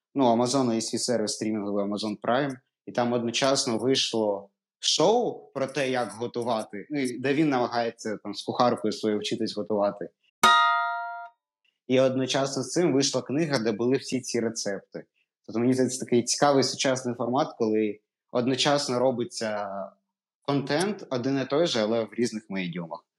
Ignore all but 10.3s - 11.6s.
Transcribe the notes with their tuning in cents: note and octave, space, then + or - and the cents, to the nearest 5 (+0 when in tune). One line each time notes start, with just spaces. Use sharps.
F5 -5 A#5 +20 D#6 +0